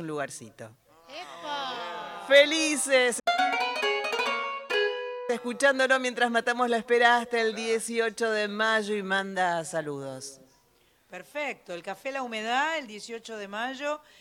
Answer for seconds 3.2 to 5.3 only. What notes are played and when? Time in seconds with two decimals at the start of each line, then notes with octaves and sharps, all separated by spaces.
3.27 F5
3.38 C#4 F#5
3.52 A#4
3.60 B4
3.76 D#5
3.82 G#4 C#5
4.04 D#5
4.12 A#4
4.19 B4
4.26 A#3 C#5
4.70 F4 G#4 B4